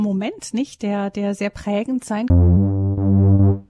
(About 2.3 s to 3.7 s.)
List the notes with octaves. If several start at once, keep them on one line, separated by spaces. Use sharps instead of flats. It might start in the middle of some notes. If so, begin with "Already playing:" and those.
Already playing: F2
G2
G2
G2